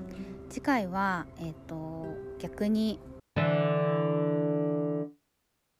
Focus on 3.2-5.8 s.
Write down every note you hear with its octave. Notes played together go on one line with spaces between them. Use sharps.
D3 E3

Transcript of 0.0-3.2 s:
次回は、えーと、逆に